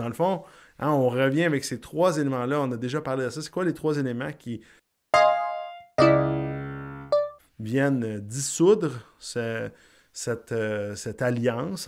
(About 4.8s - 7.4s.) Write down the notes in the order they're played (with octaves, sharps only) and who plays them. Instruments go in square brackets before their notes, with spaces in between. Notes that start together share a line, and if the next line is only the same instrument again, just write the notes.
[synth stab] D#5 G#5 C6 [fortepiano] F5
[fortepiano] C#2 [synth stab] E4 D5 D#5
[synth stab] D5